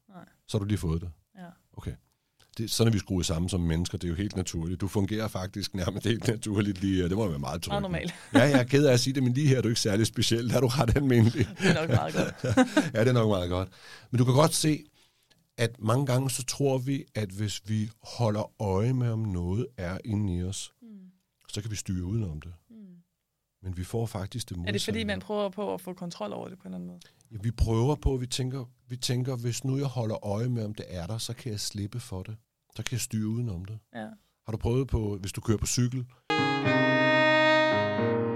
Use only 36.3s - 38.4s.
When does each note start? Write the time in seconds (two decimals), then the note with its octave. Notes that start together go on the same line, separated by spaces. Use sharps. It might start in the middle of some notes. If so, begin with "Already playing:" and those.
Already playing: D#3 G#4
36.38 C#3
36.65 C3 D#4
37.71 G#2
37.98 A#2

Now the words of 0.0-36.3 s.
Nej. Så har du lige fået det? Ja. Okay. Det, sådan er vi skruet sammen som mennesker. Det er jo helt naturligt. Du fungerer faktisk nærmest helt naturligt lige, og det må være meget trygt. Normalt. Ja, jeg er ked af at sige det, men lige her er du ikke særlig speciel. Der er du ret almindelig. Det er nok meget godt. ja, det er nok meget godt. Men du kan godt se, at mange gange så tror vi, at hvis vi holder øje med, om noget er inde i os. Så kan vi styre udenom det. Mm. Men vi får faktisk det modsatte. Er det fordi, man prøver på at få kontrol over det på en eller anden måde? Ja, vi prøver på, vi tænker, vi tænker, hvis nu jeg holder øje med, om det er der, så kan jeg slippe for det. Så kan jeg styre udenom det. Ja. Har du prøvet på, hvis du kører på cykel,